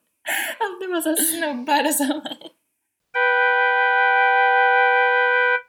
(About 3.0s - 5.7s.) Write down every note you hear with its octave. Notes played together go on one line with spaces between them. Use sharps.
B4 G5